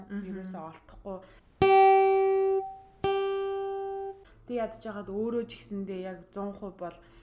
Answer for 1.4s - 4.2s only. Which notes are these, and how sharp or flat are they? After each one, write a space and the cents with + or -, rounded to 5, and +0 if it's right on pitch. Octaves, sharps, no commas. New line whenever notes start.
G4 -25
G4 +0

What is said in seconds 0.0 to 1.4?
Ерөөсөө олдохгүй.